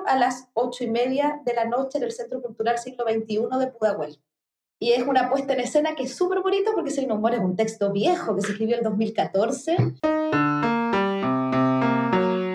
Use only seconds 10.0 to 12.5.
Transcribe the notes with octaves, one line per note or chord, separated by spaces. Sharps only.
D#4
D3
A#3
G3
C3
C3
A#3
F#3